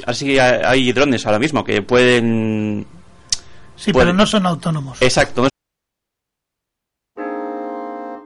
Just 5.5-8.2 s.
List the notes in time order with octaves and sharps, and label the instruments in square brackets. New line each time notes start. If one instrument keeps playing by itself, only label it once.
[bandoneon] A#3 C4 C5 [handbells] D4 D#4 G#4